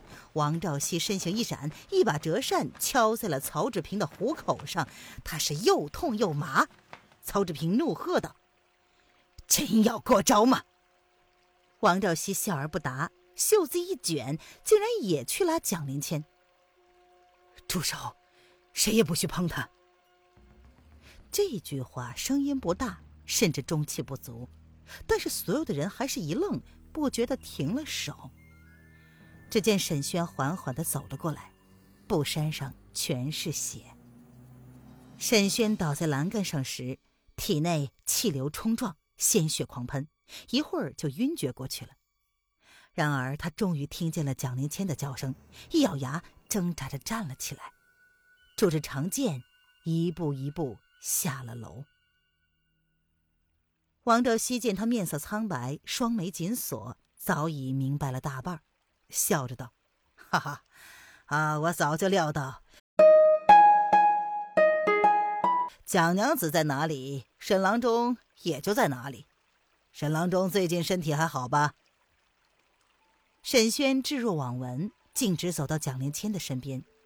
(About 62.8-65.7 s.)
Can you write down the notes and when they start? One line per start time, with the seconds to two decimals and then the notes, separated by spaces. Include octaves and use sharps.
62.99 D#5
63.49 G#5
63.93 G#5
64.57 D#5
64.87 G#4
65.04 G#5
65.44 B5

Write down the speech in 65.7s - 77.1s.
蒋娘子在哪里，沈郎中也就在哪里。沈郎中最近身体还好吧？”沈轩置若罔闻，径直走到蒋灵谦的身边，